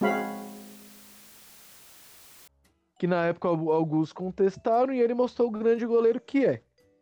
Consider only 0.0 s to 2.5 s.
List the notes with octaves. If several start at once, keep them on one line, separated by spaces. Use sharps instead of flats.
G#3 C4 F#4 C#5 F5 B5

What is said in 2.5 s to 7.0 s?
Que na época alguns contestaram e ele mostrou o grande goleiro que é.